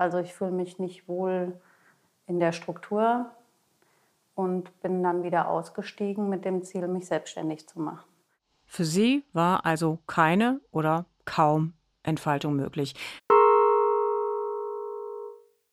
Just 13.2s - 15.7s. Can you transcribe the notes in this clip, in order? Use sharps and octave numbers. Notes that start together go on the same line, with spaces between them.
G#4 A#4 A#5 C6 C#6 E6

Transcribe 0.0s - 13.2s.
Also ich fühle mich nicht wohl in der Struktur und bin dann wieder ausgestiegen mit dem Ziel, mich selbstständig zu machen. Für Sie war also keine oder kaum Entfaltung möglich.